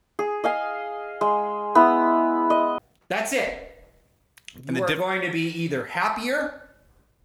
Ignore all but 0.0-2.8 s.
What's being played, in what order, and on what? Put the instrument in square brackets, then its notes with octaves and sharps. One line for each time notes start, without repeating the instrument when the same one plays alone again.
[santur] G#4
D#5 F5 G#5
G#3
B3 E4
D#5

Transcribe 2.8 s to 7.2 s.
That's it. You And the are diff- going to be either happier